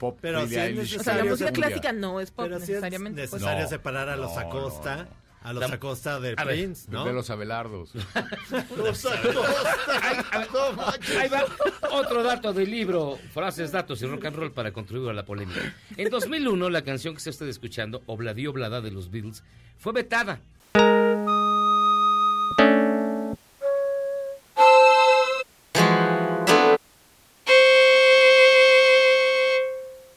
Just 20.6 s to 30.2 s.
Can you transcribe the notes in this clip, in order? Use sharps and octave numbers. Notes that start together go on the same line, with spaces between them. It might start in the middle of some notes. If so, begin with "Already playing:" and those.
G#3 A#4 A#5
D#6
A3 C#4 D4
C#5
C5 A5 E6
E3 F3 G#3 F#4
A3 B3 C4 D4 E4 E5
C5 C#6